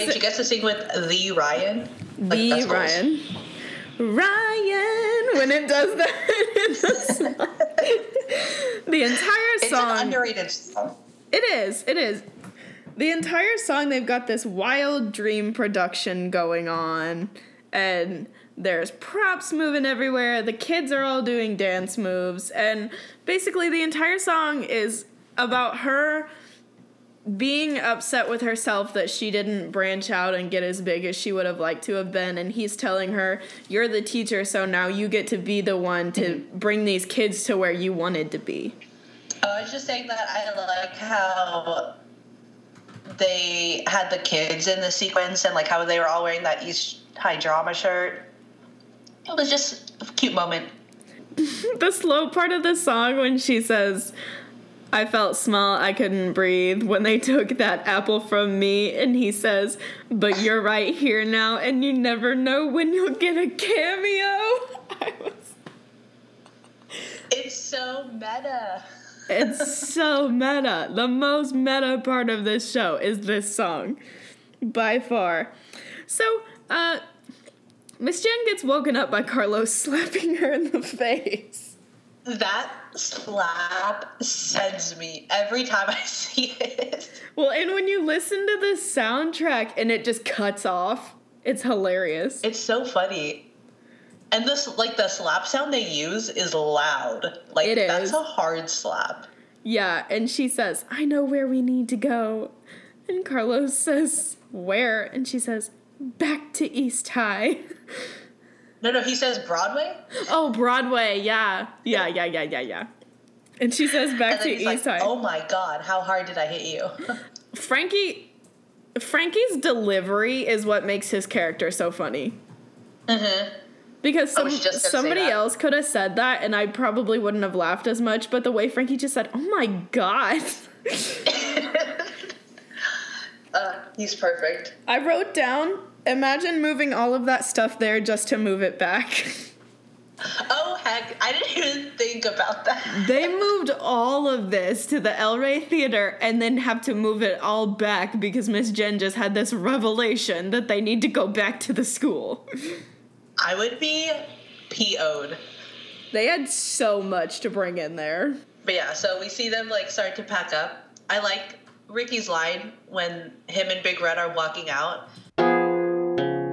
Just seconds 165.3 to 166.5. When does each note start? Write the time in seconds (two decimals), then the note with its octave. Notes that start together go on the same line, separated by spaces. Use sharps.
165.38 F3 B3 G#4
166.18 C#3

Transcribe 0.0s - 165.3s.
mean, she gets to sing with the Ryan. The goals. Ryan. Ryan, when it does that, the song. entire It's an underrated song. It is. It is. The entire song, they've got this wild dream production going on, and there's props moving everywhere. The kids are all doing dance moves, and basically, the entire song is about her being upset with herself that she didn't branch out and get as big as she would have liked to have been. And he's telling her, You're the teacher, so now you get to be the one to bring these kids to where you wanted to be. Oh, I was just saying that I like how they had the kids in the sequence and like how they were all wearing that East High drama shirt. It was just a cute moment. the slow part of the song when she says I felt small, I couldn't breathe when they took that apple from me and he says, "But you're right here now and you never know when you'll get a cameo." I was It's so meta. It's so meta. The most meta part of this show is this song by far. So, uh Miss Jen gets woken up by Carlos slapping her in the face. That slap sends me every time I see it. Well, and when you listen to the soundtrack and it just cuts off, it's hilarious. It's so funny. And this like the slap sound they use is loud. Like It that's a hard slap. Yeah, and she says, I know where we need to go. And Carlos says, Where? And she says, Back to East High. No, no, he says Broadway. oh, Broadway. Yeah. Yeah, yeah, yeah, yeah, yeah. And she says, Back to East like, High. "Oh my god, how hard did I hit you?" Frankie. Frankie's delivery is what makes his character so funny. mm-hmm. Because some, gonna say somebody else could have said that and I probably wouldn't have laughed as much, but the way Frankie just said, oh my god. He's perfect. I wrote down, imagine moving all of that stuff there just to move it back. Oh heck, I didn't even think about that. they moved all of this to the El Rey Theater and then have to move it all back because Miss Jen just had this revelation that they need to go back to the school. I would be PO'd. They had so much to bring in there. But yeah, so we see them like start to pack up. I like Ricky's line when him and Big Red are walking out,